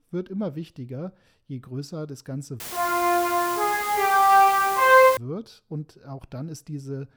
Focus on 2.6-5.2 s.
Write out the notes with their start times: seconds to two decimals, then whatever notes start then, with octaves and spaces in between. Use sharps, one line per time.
2.72 F4
3.57 G#4
3.98 G4
4.77 C5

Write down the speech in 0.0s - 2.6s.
wird immer wichtiger, je größer das Ganze